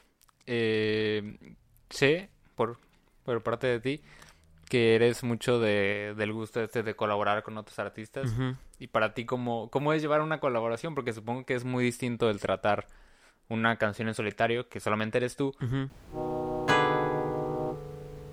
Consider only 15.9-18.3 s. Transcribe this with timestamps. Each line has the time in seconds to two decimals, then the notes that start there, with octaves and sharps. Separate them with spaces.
16.10 B2 D#3
16.68 D3 G#4 B4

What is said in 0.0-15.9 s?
Eh, sé, por, por parte de ti, que eres mucho de, del gusto este de colaborar con otros artistas. Y para ti, ¿cómo, ¿cómo es llevar una colaboración? Porque supongo que es muy distinto el tratar una canción en solitario, que solamente eres tú,